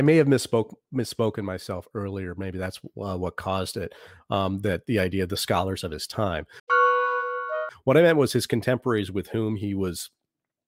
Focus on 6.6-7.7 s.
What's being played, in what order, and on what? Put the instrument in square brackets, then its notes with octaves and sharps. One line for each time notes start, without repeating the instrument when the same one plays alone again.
[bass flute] B4 [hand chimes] C#6 F6 F#6
[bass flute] D#5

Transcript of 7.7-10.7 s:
What I meant was his contemporaries with whom he was